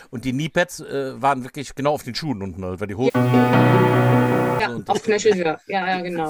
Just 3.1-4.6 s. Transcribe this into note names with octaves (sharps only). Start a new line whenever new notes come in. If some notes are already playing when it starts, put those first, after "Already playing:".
B2
B3
B1
F#3
B2
B3
B1